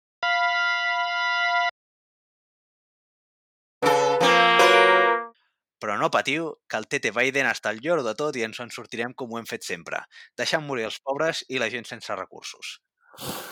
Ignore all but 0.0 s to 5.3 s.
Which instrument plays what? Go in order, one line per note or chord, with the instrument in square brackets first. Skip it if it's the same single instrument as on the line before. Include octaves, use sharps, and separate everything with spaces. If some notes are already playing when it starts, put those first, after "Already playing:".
[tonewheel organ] F5 B5
[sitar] C#3 A4 [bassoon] B4
[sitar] F3 C4 [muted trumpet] A#3
[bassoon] F#3 [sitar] F4 A#4 B4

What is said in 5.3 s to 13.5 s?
Però no patiu, que el TT Biden està al lloro de tot i ens en sortirem com ho hem fet sempre, deixant morir els pobres i la gent sense recursos.